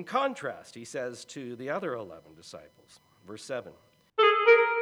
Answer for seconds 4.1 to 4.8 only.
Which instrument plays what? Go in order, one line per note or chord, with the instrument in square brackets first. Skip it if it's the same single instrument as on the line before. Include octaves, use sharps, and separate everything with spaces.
[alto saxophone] A4
G#4
A#4